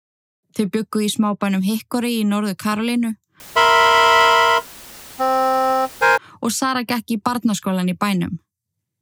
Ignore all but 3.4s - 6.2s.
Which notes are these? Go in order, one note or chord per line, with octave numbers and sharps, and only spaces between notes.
A#4 E5 B5 C6
C4
A#4 C5 G#5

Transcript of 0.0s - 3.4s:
Þau byggu í smábænum Hickory í norðu Karolínu